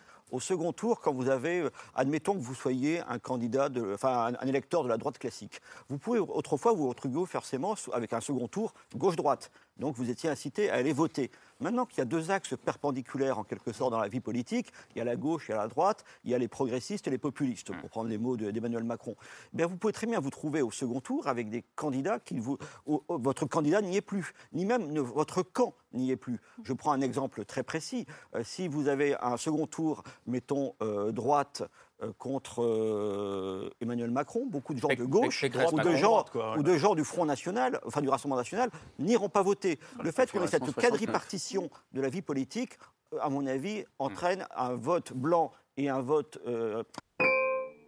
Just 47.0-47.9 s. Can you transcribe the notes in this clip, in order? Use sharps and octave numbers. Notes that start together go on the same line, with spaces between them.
C5 D7 D#7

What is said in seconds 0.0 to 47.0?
au second tour, quand vous avez, euh, admettons que vous soyez un candidat, de, enfin un, électeur de la droite classique, vous pouvez autrefois vous retrouver forcément avec un second tour gauche-droite. Donc vous étiez incité à aller voter. Maintenant qu'il y a deux axes perpendiculaires en quelque sorte dans la vie politique, il y a la gauche et la droite, il y a les progressistes et les populistes, pour prendre les mots d'Emmanuel Macron. Eh vous pouvez très bien vous trouver au second tour avec des candidats qui vous, votre candidat n'y est plus, ni même votre camp n'y est plus. Je prends un exemple très précis. Euh, si vous avez un second tour, mettons euh, droite contre euh, Emmanuel Macron, beaucoup de gens de gauche ou, de gens, ou de gens du Front National, enfin du Rassemblement National, n'iront pas voter. Le fait qu'on ait cette quadripartition de la vie politique, à mon avis, entraîne un vote blanc et un vote, euh,